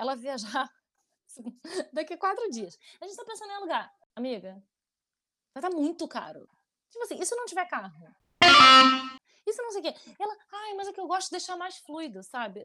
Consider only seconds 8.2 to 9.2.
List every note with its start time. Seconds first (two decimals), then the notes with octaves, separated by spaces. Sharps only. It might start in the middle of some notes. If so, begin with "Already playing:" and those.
8.42 F4
8.48 C#4
8.54 D5
8.60 C4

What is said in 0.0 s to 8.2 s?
Ela viajar daqui a quatro dias. A gente tá pensando em alugar. Amiga, vai estar muito caro. Tipo assim, e se não tiver carro?